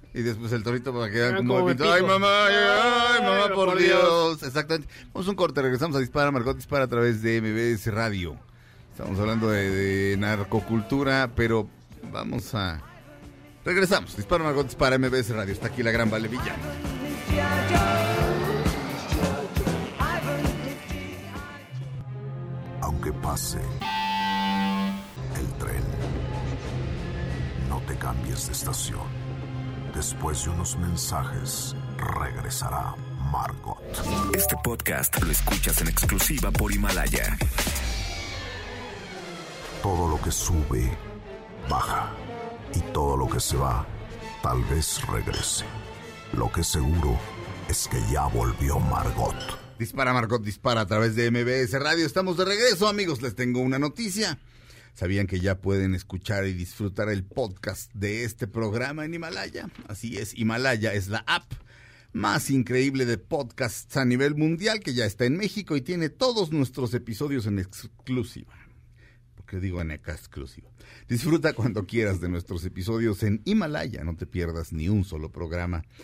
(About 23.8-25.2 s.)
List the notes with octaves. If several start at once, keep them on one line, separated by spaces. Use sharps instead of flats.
G3 A5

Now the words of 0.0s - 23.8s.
Y después el torito va a quedar Ah, como, como el pito. Ay, mamá, ay, ay, mamá, por, por Dios. Dios. Exactamente. Vamos a un corte, regresamos a Dispara, Margot Dispara a través de MBS Radio. Estamos hablando de, de narcocultura, pero vamos a... Regresamos. Dispara, Margot Dispara, MBS Radio. Está aquí la gran Vale Villano. Aunque pase